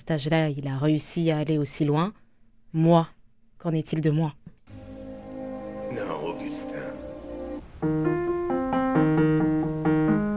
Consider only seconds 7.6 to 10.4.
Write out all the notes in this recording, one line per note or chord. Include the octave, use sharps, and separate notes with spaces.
D#3
F4
F4
C4
C4
D#3
D#3
D#3
D#3
D#3
G#3